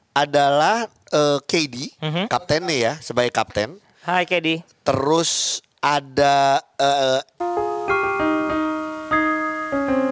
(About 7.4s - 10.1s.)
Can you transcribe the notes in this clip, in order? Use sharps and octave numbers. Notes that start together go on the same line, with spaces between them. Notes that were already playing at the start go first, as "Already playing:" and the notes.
Already playing: F4 A#5 D#6
G#4
G4 C#6 F6 C7 D#7
G4
D#4
D#4
D#4 D#6 G#6 C7
C#4
C4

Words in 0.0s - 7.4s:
adalah eh, KD, Mhm. kaptennya ya, sebagai kapten. Hai KD. Terus ada eh,